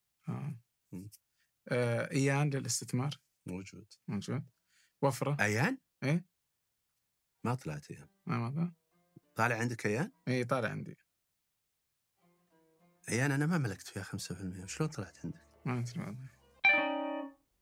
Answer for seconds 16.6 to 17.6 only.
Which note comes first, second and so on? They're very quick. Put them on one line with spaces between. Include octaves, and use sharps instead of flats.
G5 D5 D#4 C#4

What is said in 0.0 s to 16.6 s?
آه. آه، إيان للاستثمار. موجود. موجود. وفرة. أيان؟ إيه؟ ما طلعت إيان. ما ماذا طالع عندك أيان؟ اي طالع عندي. ايان أنا ما ملكت فيها 5% شلون طلعت عندك؟ ما أدري والله